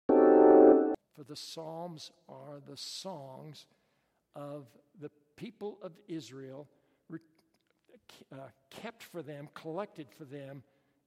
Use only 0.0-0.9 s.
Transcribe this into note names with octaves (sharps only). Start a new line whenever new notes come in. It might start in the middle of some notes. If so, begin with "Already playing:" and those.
C4 C#4 D#4 F#4 G4 A4